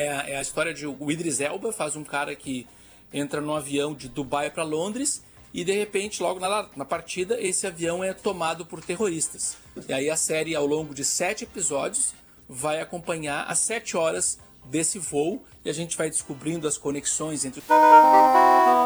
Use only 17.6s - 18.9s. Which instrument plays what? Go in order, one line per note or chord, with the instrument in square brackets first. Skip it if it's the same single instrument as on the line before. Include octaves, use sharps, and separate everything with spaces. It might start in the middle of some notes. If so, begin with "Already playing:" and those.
[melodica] D#4 B4
B4
A#4
C4
G4
E4 F#4
B3